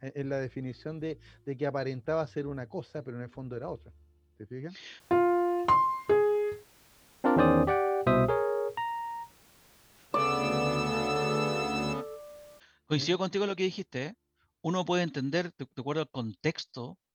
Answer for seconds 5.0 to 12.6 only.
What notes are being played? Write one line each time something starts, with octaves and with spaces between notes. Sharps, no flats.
F4
C6
G#4
C4 D4 F4 A#4 D5
E2 D#3 C#4 C5 D5 D#6
G4 D5 F#5 G5
C2 B2 C5 E5 D#6
G#4 A#4 C#5
A#5
D2 C#3 B3 A4 D5 E6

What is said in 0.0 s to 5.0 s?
E, en, la definición de, que aparentaba ser una cosa, pero en el fondo era otra. ¿Te fijas?